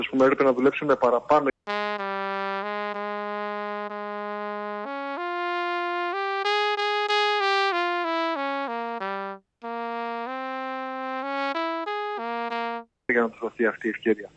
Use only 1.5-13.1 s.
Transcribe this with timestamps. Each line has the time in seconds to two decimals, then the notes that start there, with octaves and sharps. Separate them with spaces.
1.67 G#3
1.99 G3
2.63 G#3
2.94 G#3
3.90 G#3
4.85 C#4
5.17 F4
6.13 G4
6.45 G#4
6.77 G#4
7.09 G#4
7.40 G4
7.72 F4
8.04 E4
8.36 C#4
8.68 A#3
9.00 G3
9.63 A#3
10.27 C4
11.23 C#4
11.54 E4
11.86 G#4
12.19 A#3
12.50 A#3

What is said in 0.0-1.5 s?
ας πούμε έπρεπε να δουλέψουν παραπάνω